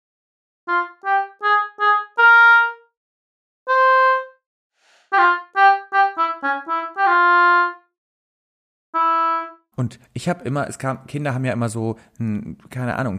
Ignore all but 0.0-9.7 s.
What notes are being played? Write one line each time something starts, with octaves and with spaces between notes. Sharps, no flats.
F4
G4
G#4
G#4
A#4
C5
G4
F4
G4
G4
E4
C#4
E4
G4
F4
E4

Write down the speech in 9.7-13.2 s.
Und ich habe immer, es kam, Kinder haben ja immer so, ein, keine Ahnung, einen